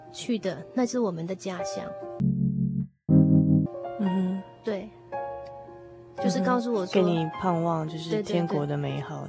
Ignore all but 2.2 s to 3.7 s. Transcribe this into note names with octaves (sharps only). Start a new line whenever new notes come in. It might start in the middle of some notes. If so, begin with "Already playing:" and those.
Already playing: C#2 C#3 F#3 A3
G2 D#3 G3 C4 D#4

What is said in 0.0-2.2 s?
去的，那是我们的家乡，